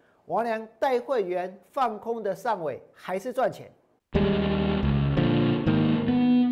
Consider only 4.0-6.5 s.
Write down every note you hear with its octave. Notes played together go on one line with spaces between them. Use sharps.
D#2 G3 G#3
C#2
A#2 D3 F3
G#2 D#3 A#3
B3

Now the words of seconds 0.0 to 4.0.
王良带会员放空的上尾还是赚钱，